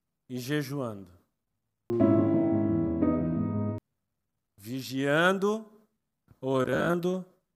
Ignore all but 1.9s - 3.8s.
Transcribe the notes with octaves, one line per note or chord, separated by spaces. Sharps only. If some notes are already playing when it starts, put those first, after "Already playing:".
Already playing: A#2
G#2 C#4 E4
D#3
D#3
G#2
E2
E2
E2 B3 D#4
E3
G#2
G#2